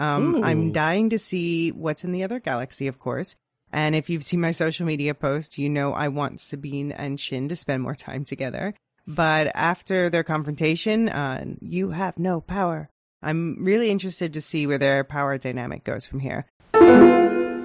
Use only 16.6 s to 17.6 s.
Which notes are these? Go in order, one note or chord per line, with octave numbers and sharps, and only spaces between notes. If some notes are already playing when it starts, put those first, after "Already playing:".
A4
F4
B3
G#3
F4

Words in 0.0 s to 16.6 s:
Um, I'm dying to see what's in the other galaxy, of course. And if you've seen my social media post, you know I want Sabine and Shin to spend more time together. But after their confrontation, uh, you have no power. I'm really interested to see where their power dynamic goes from here.